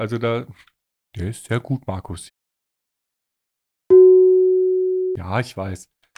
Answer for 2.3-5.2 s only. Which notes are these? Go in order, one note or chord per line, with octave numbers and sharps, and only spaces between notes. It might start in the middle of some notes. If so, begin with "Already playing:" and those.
F#4